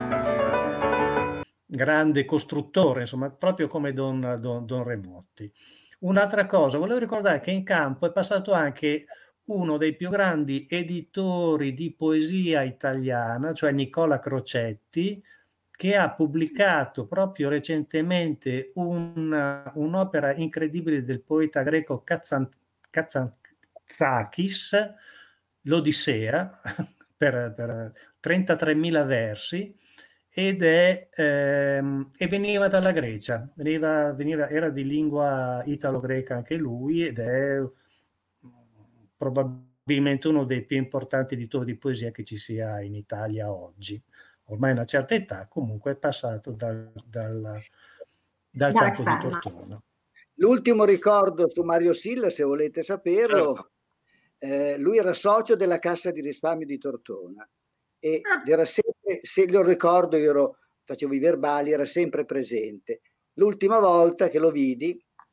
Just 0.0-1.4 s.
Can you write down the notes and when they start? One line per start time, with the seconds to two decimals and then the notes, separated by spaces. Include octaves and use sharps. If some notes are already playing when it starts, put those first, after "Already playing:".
Already playing: D2 B2 A3
0.11 C#2 E5
0.25 A3 D5
0.39 C#5
0.46 D2
0.52 B4 D5
0.64 D3
0.81 D2 A4 C#5
0.92 B4
0.99 D3 A4
1.16 F#2 B4